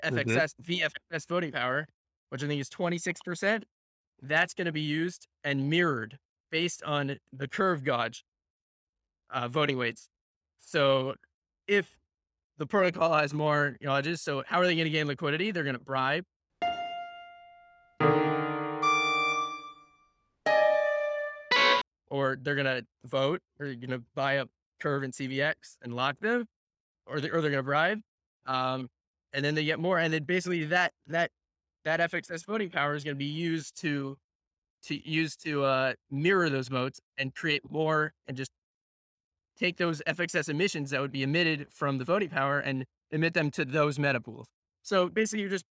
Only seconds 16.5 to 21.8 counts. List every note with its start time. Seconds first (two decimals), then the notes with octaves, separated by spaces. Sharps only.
16.62 F5
18.00 D3 D#3
18.83 D6
20.46 D5 D#5 G#5
21.52 B4 C#5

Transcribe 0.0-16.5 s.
FXS VFXS voting power, which I think is 26%, that's going to be used and mirrored based on the curve gauge uh, voting weights. So if the protocol has more gauges, so how are they going to gain liquidity? They're going to bribe